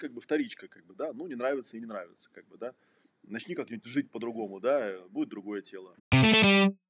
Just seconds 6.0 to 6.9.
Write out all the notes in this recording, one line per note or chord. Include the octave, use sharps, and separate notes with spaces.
C3
A3
A3
G3